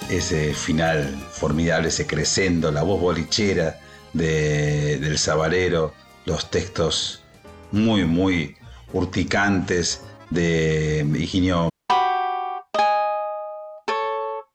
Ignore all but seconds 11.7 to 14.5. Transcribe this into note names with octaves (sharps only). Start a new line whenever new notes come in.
F#4 G4 B5
D#5 G#5
A4 C#5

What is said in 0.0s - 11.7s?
ese final formidable, ese crescendo, la voz bolichera de- del sabalero, los textos muy, muy urticantes de Higinio